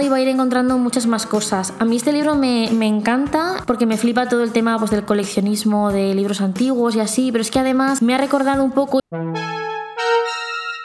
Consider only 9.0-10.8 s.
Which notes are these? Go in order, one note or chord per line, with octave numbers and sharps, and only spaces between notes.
E3
A4 G#5
A#4 F#5 A#5 E6 F6 G6
E6 F6 A#6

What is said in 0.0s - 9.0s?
y va a ir encontrando muchas más cosas. A mí este libro me, me encanta porque me flipa todo el tema pues, del coleccionismo de libros antiguos y así, pero es que además me ha recordado un poco